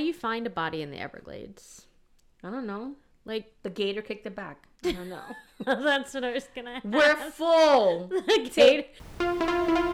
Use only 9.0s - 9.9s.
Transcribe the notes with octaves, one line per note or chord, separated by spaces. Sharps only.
F4
E4
F4
E4
F4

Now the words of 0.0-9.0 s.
you find a body in the Everglades? I don't know. Like, The gator kicked it back. I don't know. that's what I was gonna ask. We're full. the, gator,